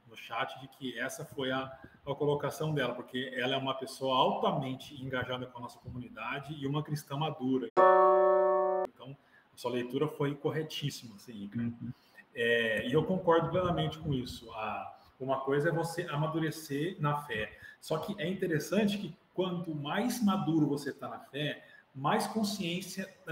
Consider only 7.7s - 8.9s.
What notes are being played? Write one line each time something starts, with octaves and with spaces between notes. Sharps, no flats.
F#3 C#5 D5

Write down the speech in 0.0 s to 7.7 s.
no chat, de que essa foi a, a colocação dela, porque ela é uma pessoa altamente engajada com a nossa comunidade e uma cristã madura.